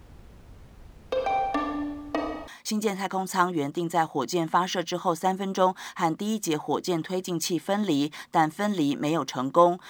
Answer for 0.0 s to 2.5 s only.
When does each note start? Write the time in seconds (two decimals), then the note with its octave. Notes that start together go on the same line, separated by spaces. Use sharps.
1.12 C5
1.26 G5
1.54 D4
2.15 D#4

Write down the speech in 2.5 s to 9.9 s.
新建太空舱原定在火箭发射之后三分钟和第一节火箭推进器分离，但分离没有成功。